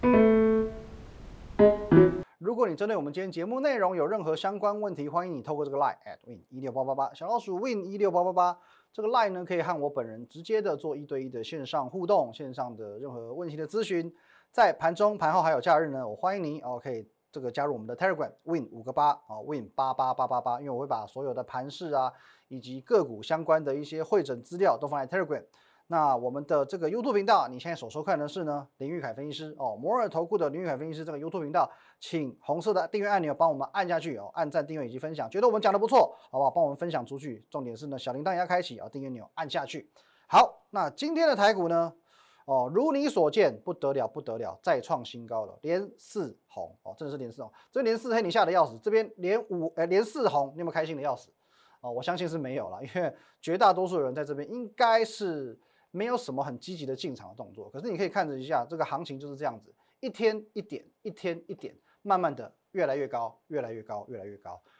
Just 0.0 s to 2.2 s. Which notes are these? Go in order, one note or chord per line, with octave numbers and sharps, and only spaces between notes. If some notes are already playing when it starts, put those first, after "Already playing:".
B3
A3
G#3
E3
F#3